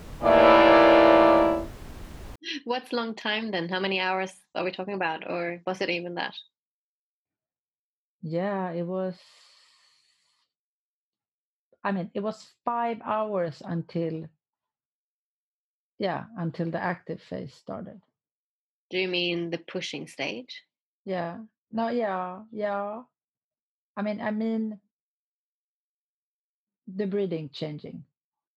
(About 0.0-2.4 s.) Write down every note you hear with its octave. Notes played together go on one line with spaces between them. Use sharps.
D#2 A2 E3 A#3 E4 D5